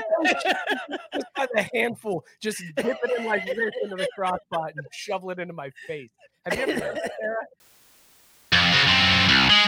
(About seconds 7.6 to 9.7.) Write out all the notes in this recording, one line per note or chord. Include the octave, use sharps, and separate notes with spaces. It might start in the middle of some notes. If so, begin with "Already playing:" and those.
F2
C#3 F#4
F#2 C4
C2
G#3